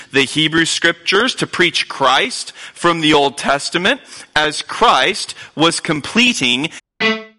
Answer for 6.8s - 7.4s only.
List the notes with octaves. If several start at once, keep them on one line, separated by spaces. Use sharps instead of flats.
A3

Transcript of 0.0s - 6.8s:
the Hebrew scriptures, to preach Christ from the Old Testament as Christ was completing